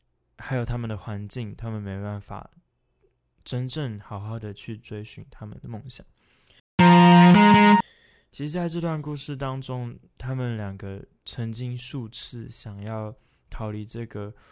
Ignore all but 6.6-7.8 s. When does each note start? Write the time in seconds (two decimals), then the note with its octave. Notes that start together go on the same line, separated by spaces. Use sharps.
6.80 F3 A#5
7.35 G#3 A#5
7.54 G#3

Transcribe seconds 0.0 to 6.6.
还有他们的环境，他们没办法真正好好的去追寻他们的梦想。